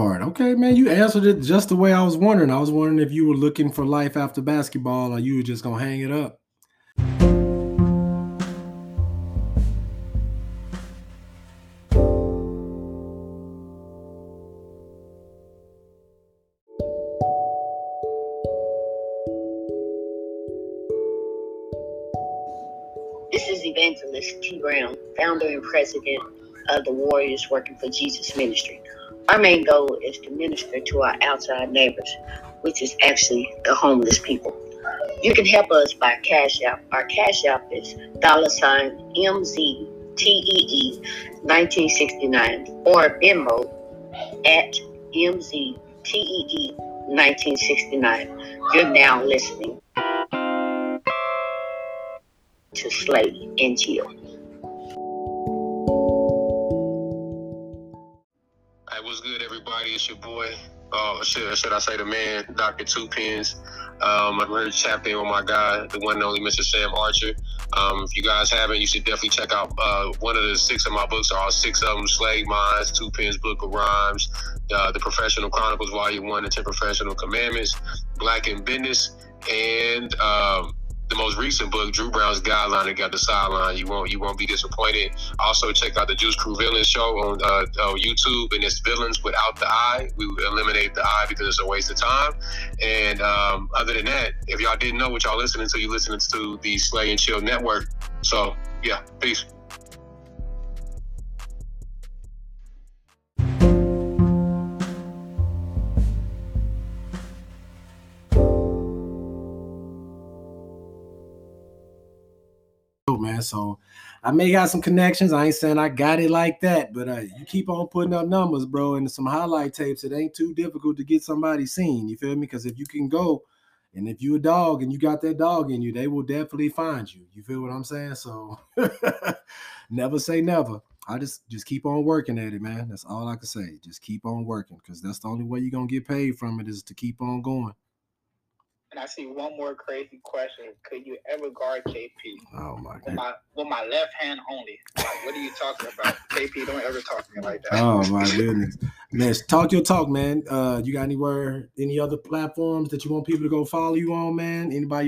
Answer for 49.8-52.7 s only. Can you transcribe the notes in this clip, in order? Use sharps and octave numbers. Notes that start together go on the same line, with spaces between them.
E4 F4 G4 A#4 B4
C4 D#4 F4 F5
C5 C#5 E5 D6